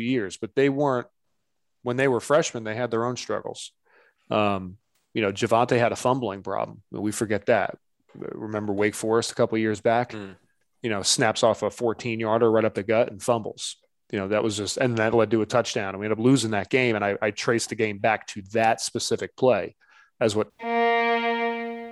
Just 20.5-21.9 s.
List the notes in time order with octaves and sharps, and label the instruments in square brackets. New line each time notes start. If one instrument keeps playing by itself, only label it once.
[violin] A#3